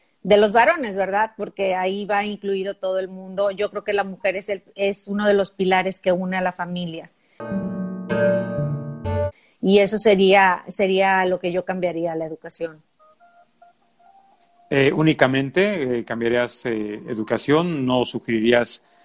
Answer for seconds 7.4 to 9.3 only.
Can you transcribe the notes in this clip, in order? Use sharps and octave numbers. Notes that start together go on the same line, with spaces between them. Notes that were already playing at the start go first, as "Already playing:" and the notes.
Already playing: A#2 A3 D#4
G3
F#3
A#2 F#3 A3 D#4
D3
F#2 A3 D4 A4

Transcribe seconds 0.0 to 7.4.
de los varones, ¿verdad? Porque ahí va incluido todo el mundo. Yo creo que la mujer es, el, es uno de los pilares que une a la familia.